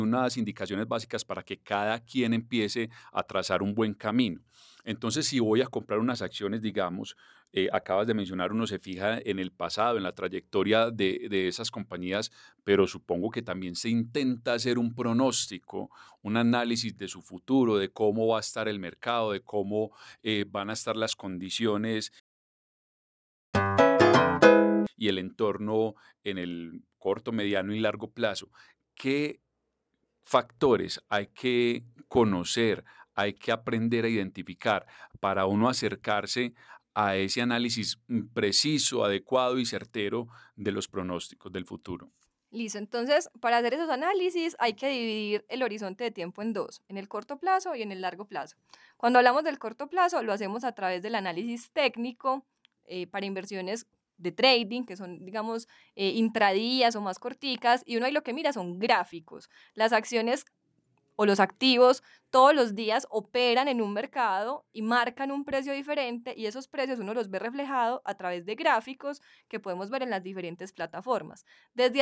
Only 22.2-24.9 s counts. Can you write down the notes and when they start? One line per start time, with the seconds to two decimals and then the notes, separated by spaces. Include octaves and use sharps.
23.55 G2
23.78 C#4 B4 E5
24.00 G#2 F4 G#4
24.13 F2 D3 C6
24.42 G#3 E4 B4 C5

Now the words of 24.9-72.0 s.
y el entorno en el corto, mediano y largo plazo. ¿Qué factores hay que conocer, hay que aprender a identificar para uno acercarse a ese análisis mm, preciso, adecuado y certero de los pronósticos del futuro. Listo, entonces para hacer esos análisis hay que dividir el horizonte de tiempo en dos, en el corto plazo y en el largo plazo. Cuando hablamos del corto plazo lo hacemos a través del análisis técnico eh, para inversiones de trading, que son, digamos, eh, intradías o más corticas, y uno ahí lo que mira son gráficos. Las acciones o los activos todos los días operan en un mercado y marcan un precio diferente y esos precios uno los ve reflejado a través de gráficos que podemos ver en las diferentes plataformas. Desde